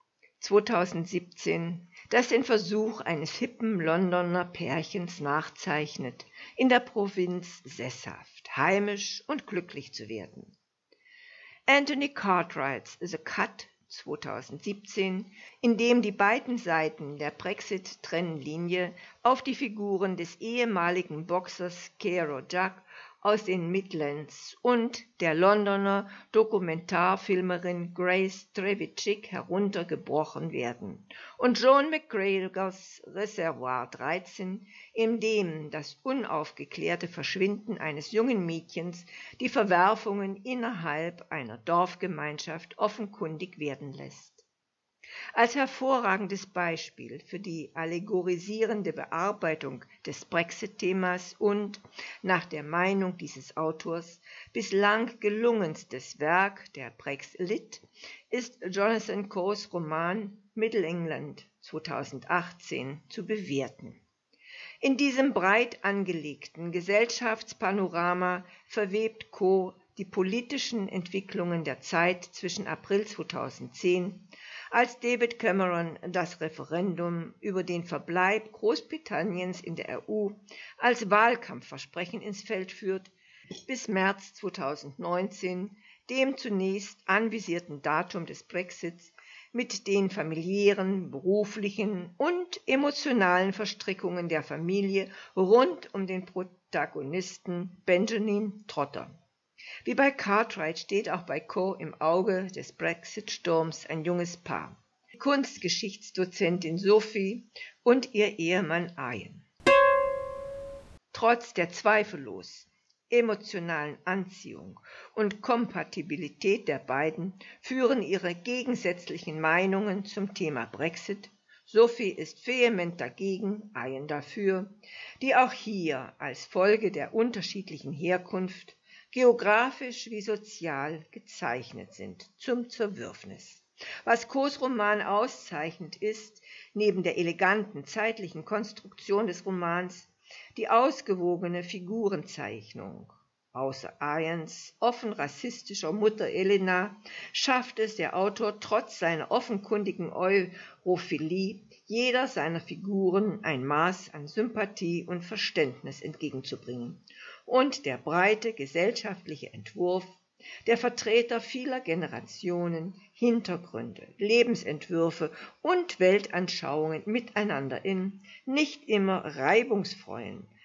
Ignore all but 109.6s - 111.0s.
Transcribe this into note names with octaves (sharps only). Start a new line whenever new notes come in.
C5 C#5